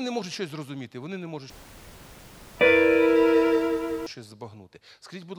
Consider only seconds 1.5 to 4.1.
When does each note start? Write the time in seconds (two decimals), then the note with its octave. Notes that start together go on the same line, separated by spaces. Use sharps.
2.61 E4 A#4 B4 D5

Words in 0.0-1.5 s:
не можуть щось зрозуміти, вони не можуть